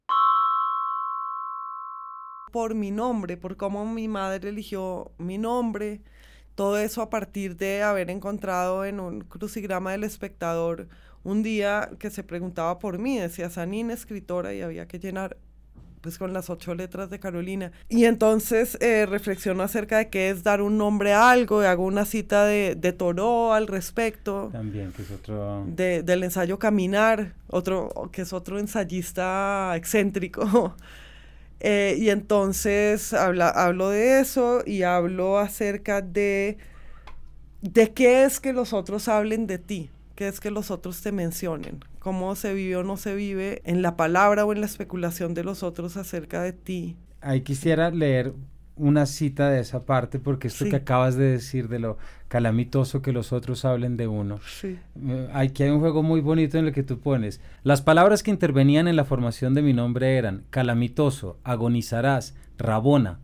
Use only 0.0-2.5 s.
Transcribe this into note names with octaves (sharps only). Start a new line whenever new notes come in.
C6 C#6 E6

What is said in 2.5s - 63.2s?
por mi nombre, por cómo mi madre eligió mi nombre. Todo eso a partir de haber encontrado en un crucigrama del espectador un día que se preguntaba por mí, decía Sanín, escritora, y había que llenar pues con las ocho letras de Carolina. Y entonces eh, reflexiono acerca de qué es dar un nombre a algo, y hago una cita de, de Thoreau al respecto. También, que es otro... del ensayo Caminar, otro, que es otro ensayista excéntrico. Eh, y entonces habla, hablo de eso y hablo acerca de, de qué es que los otros hablen de ti, qué es que los otros te mencionen, cómo se vive o no se vive en la palabra o en la especulación de los otros acerca de ti. Ahí quisiera leer una cita de esa parte, porque esto que acabas de decir de lo calamitoso que los otros hablen de uno. Sí. Eh, aquí hay un juego muy bonito en el que tú pones. Las palabras que intervenían en la formación de mi nombre eran calamitoso, agonizarás, rabona,